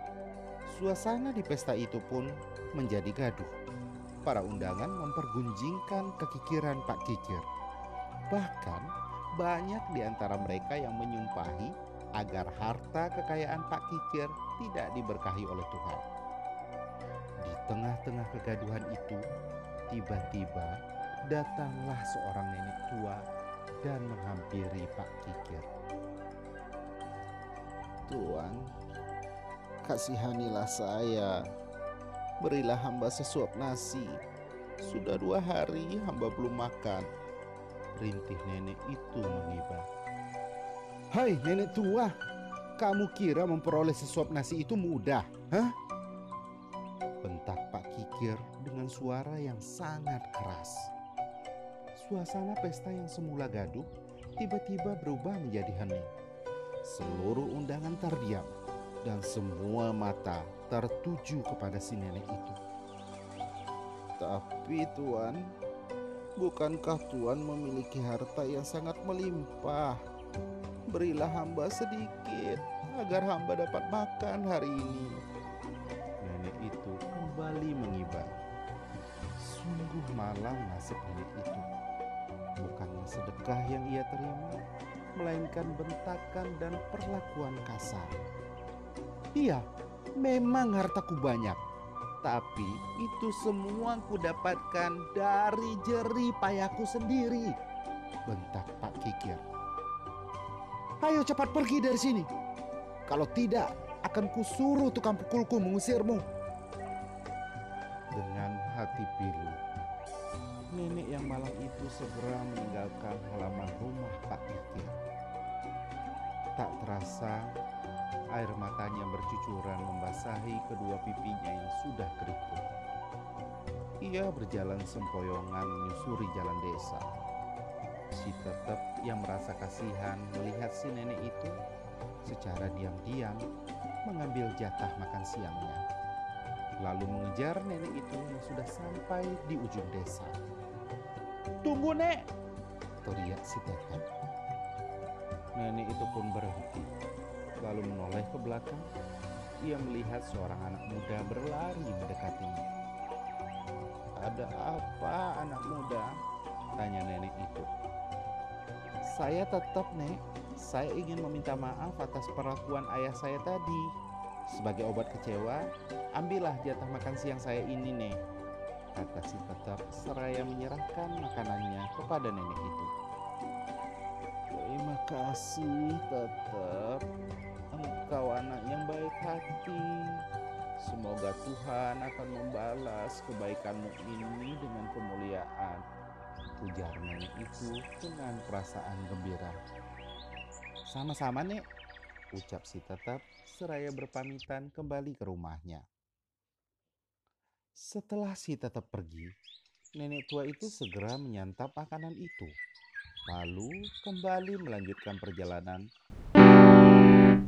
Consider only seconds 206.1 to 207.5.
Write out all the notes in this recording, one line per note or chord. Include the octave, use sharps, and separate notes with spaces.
B2 G3 D4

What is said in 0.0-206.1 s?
Suasana di pesta itu pun menjadi gaduh. Para undangan mempergunjingkan kekikiran Pak Kikir. Bahkan banyak di antara mereka yang menyumpahi agar harta kekayaan Pak Kikir tidak diberkahi oleh Tuhan. Di tengah-tengah kegaduhan itu, tiba-tiba datanglah seorang nenek tua dan menghampiri Pak Kikir. Tuan, kasihanilah saya. Berilah hamba sesuap nasi. Sudah dua hari hamba belum makan. Rintih nenek itu mengibah. Hai nenek tua, kamu kira memperoleh sesuap nasi itu mudah? Hah? Bentak Pak Kikir dengan suara yang sangat keras. Suasana pesta yang semula gaduh tiba-tiba berubah menjadi hening. Seluruh undangan terdiam dan semua mata tertuju kepada si nenek itu. Tapi tuan, bukankah tuan memiliki harta yang sangat melimpah? Berilah hamba sedikit agar hamba dapat makan hari ini. Nenek itu kembali mengibah. Sungguh malam nasib nenek itu bukannya sedekah yang ia terima, melainkan bentakan dan perlakuan kasar. Iya, memang hartaku banyak, tapi itu semua ku dapatkan dari jeri payahku sendiri. Bentak Pak Kikir. Ayo cepat pergi dari sini. Kalau tidak, akan kusuruh tukang pukulku mengusirmu. Dengan hati pilu, nenek yang malang itu segera meninggalkan halaman rumah Pak Kikir. Tak terasa, air matanya bercucuran membasahi kedua pipinya yang sudah keriput. Ia berjalan sempoyongan menyusuri jalan desa. Si tetap yang merasa kasihan melihat si nenek itu secara diam-diam mengambil jatah makan siangnya. Lalu mengejar nenek itu yang sudah sampai di ujung desa. Tunggu, Nek! Teriak si tetap. Nenek itu pun berhenti, lalu menoleh ke belakang. Ia melihat seorang anak muda berlari mendekatinya. Ada apa anak muda? Tanya nenek itu. Saya tetap, Nek. Saya ingin meminta maaf atas perlakuan ayah saya tadi. Sebagai obat kecewa, ambillah jatah makan siang saya ini, Nek. Kata si tetap seraya menyerahkan makanannya kepada nenek itu. Terima kasih, tetap. Engkau anak yang baik hati. Semoga Tuhan akan membalas kebaikanmu ini dengan kemuliaan. Ujar nenek itu dengan perasaan gembira. Sama-sama, Nek. Ucap si tetap seraya berpamitan kembali ke rumahnya. Setelah si tetap pergi, nenek tua itu segera menyantap makanan itu. Lalu kembali melanjutkan perjalanan